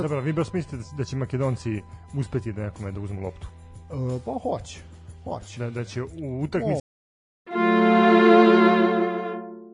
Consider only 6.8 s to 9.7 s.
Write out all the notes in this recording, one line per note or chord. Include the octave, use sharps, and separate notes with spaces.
F#3 A3 F4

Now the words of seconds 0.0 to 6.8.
Dobro, vi baš mislite da će Makedonci uspeti da nekome da uzmu loptu? e, pa hoće. Hoće. Da, da će u utakmici